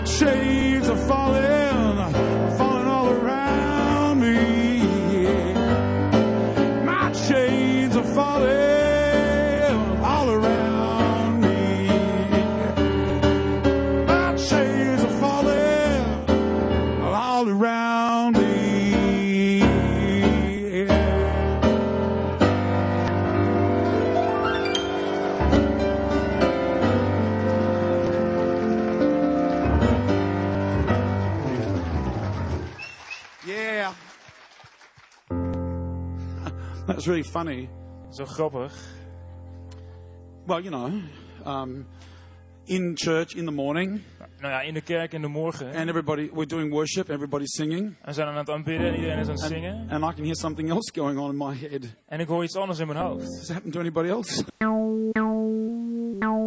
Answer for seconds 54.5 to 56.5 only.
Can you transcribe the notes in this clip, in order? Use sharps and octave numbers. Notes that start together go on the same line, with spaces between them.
A3
A3
A#3
G3
A3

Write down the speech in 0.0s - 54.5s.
chains are falling, falling all around me. My chains are falling That's really funny. Zo grappig. Well, you know, um, in church in the morning, Nou ja, in de kerk in de morgen. and everybody, we're doing worship, everybody's singing, We zijn aan het aanbidden en iedereen is aan het and, zingen. and I can hear something else going on in my head. En ik hoor iets anders in mijn hoofd. Does it happen to anybody else?